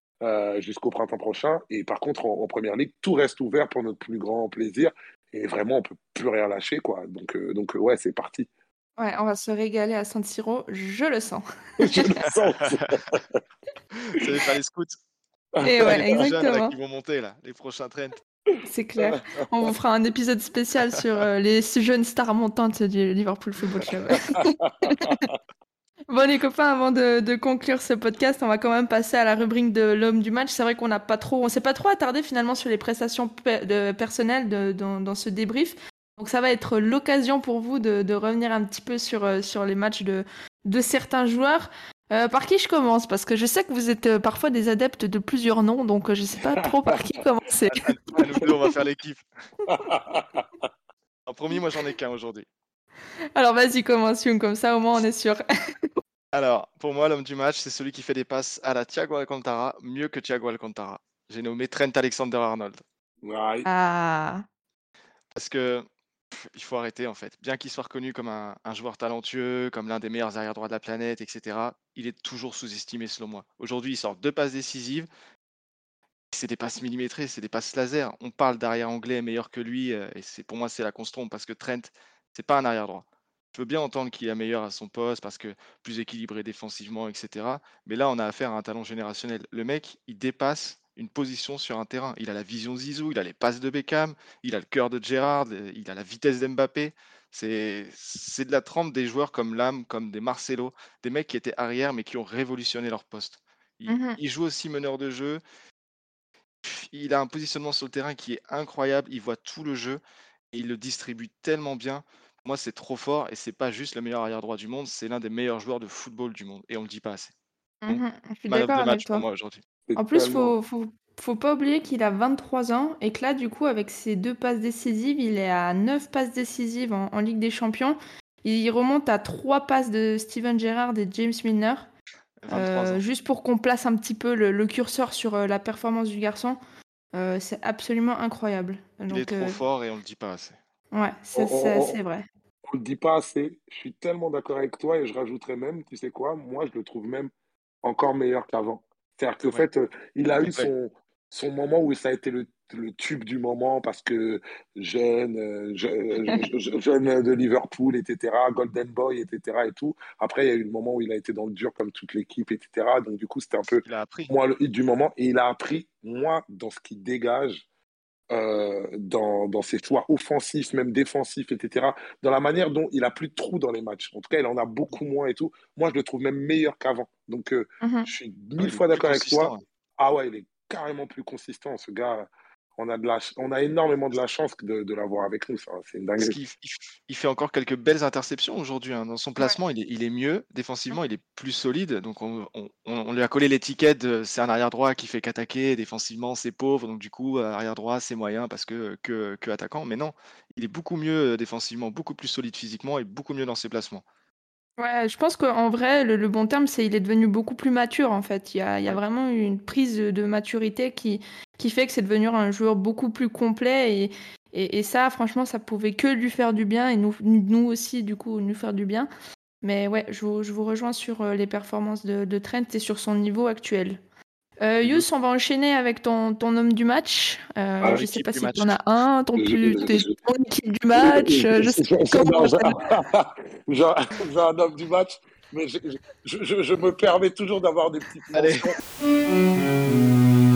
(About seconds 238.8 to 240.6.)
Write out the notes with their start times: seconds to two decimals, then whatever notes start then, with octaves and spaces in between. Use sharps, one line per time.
239.00 D4
239.28 F#3
239.58 C#3
239.89 B2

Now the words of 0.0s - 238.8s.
euh, jusqu'au printemps prochain. Et par contre, en, Première Ligue, tout reste ouvert pour notre plus grand plaisir. Et vraiment, on peut plus rien lâcher, quoi. Donc, euh, donc ouais, c'est parti. Ouais, on va se régaler à San Siro, je le sens. je le sens. pas les scouts. Et ouais, exactement. qui vont monter là, les prochains trends. C'est clair. On fera un épisode spécial sur euh, les jeunes stars montantes du Liverpool Football Club. bon les copains, avant de, conclure ce podcast, on va quand même passer à la rubrique de l'homme du match. C'est vrai qu'on n'a pas trop, on s'est pas trop attardé finalement sur les prestations de, personnelles dans, ce débrief. Donc ça va être l'occasion pour vous de, revenir un petit peu sur, euh, sur les matchs de, de certains joueurs. Euh, par qui je commence? Parce que je sais que vous êtes euh, parfois des adeptes de plusieurs noms, donc euh, je sais pas trop par qui commencer. On va faire l'équipe. en premier, moi j'en ai qu'un aujourd'hui. Alors vas-y, commence Young, comme ça au moins on est sûr. Alors, pour moi, l'homme du match, c'est celui qui fait des passes à la Thiago Alcantara, mieux que Thiago Alcantara. J'ai nommé Trent Alexander-Arnold. Ah. Parce que il faut arrêter en fait. Bien qu'il soit reconnu comme un, joueur talentueux, comme l'un des meilleurs arrière droits de la planète, etc., il est toujours sous-estimé selon moi. Aujourd'hui, il sort deux passes décisives. C'est des passes millimétrées, c'est des passes laser. On parle d'arrière anglais meilleur que lui, euh, et c'est pour moi c'est la constante parce que Trent, c'est pas un arrière droit. Je veux bien entendre qu'il est meilleur à son poste parce que plus équilibré défensivement, etc. Mais là, on a affaire à un talent générationnel. Le mec, il dépasse une position sur un terrain. Il a la vision Zizou, il a les passes de Beckham, il a le cœur de Gérard, il a la vitesse d'Mbappé. C'est c'est de la trempe des joueurs comme Lam, comme des Marcelo, des mecs qui étaient arrière mais qui ont révolutionné leur poste. Il, Mhm. il joue aussi meneur de jeu. Il a un positionnement sur le terrain qui est incroyable. Il voit tout le jeu et il le distribue tellement bien. Pour moi, c'est trop fort et c'est pas juste le meilleur arrière droit du monde, c'est l'un des meilleurs joueurs de football du monde et on le dit pas assez. Donc, Mhm. Je suis Man of d'accord the avec match pour moi aujourd'hui. En plus, tellement- faut, faut, faut pas oublier qu'il a 23 ans et que là, du coup, avec ses deux passes décisives, il est à 9 passes décisives en, en Ligue des Champions. Il remonte à 3 passes de Steven Gerrard et James Milner. 23 Euh, juste pour qu'on place un petit peu le, le curseur sur euh, la performance du garçon. Euh, c'est absolument incroyable. Il est trop euh, fort et on le dit pas assez. ouais, c'est Oh, oh, oh. c'est vrai. On le dit pas assez. Je suis tellement d'accord avec toi et je rajouterais même, tu sais quoi, moi je le trouve même encore meilleur qu'avant. C'est-à-dire qu'en Ouais. fait, euh, il a eu son, son moment où ça a été le, le tube du moment parce que jeune, euh, je- je- je- jeune de Liverpool, etc., Golden Boy, etc. et tout. Après, il y a eu le moment où il a été dans le dur comme toute l'équipe, etc. Donc du coup, c'était un peu moi le hit du moment et il a appris moi dans ce qu'il dégage euh, dans, dans ses choix offensifs même défensifs etc dans la manière dont il a plus de trous dans les matchs. En tout cas il en a beaucoup moins et tout. Moi je le trouve même meilleur qu'avant. Donc euh, Mhm. je suis mille fois d'accord avec toi. ah ouais il est carrément plus consistant ce gars on a de la ch- on a énormément de la chance de, de l'avoir avec nous c'est une dinguerie il, il fait encore quelques belles interceptions aujourd'hui. hein. Dans son placement, il, est, il est mieux. Défensivement, il est plus solide. Donc, on, on- on lui a collé l'étiquette de c'est un arrière droit qui fait qu'attaquer. Défensivement, c'est pauvre. Donc, du coup, euh, arrière droit, c'est moyen parce que, que, que attaquant. Mais non, il est beaucoup mieux euh, défensivement, beaucoup plus solide physiquement et beaucoup mieux dans ses placements. Ouais, je pense qu'en vrai, le, le bon terme, c'est il est devenu beaucoup plus mature en fait. Il y a, il y a vraiment une prise de, maturité qui, qui fait que c'est devenu un joueur beaucoup plus complet et, et, et ça, franchement, ça pouvait que lui faire du bien et nous, nous aussi, du coup, nous faire du bien. Mais ouais, je vous, je vous rejoins sur euh, les performances de, de Trent et sur son niveau actuel. Euh, Yous, on va enchaîner avec ton, ton homme du match. Euh, Ah, je sais pas si tu en as un, ton, Je- plus, tes- je- ton équipe du match. euh, Je sais pas comment j'ai un homme du match, mais je, je, je, je me permets toujours d'avoir des petites Allez.